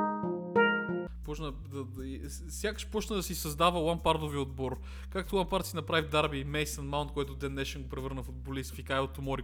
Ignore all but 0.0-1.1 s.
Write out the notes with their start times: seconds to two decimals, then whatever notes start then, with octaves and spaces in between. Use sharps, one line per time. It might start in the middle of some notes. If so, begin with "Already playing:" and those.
Already playing: G#3 D#4
0.23 F3
0.56 G#3 A#4
0.89 F3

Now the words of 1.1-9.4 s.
Почна да, да, сякаш почна да си създава лампардови отбор. Както лампард си направи Дарби Мейсън Маунт, който ден днешен го превърна футболист, Фикайл Томори,